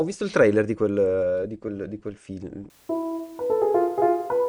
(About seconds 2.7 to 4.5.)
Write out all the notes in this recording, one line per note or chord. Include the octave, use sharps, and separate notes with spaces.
E4
B4
A4
G#4
F4
G#4
F4
B4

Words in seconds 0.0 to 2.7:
visto il trailer di quel, di quel, di quel film.